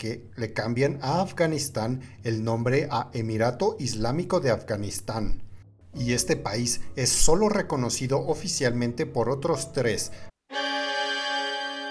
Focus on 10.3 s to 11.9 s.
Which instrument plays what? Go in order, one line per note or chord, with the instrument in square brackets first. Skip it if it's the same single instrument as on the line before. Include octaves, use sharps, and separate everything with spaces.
[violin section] C#4 G#4 D5 G6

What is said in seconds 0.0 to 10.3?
que le cambian a Afganistán el nombre a Emirato Islámico de Afganistán. Y este país es solo reconocido oficialmente por otros tres,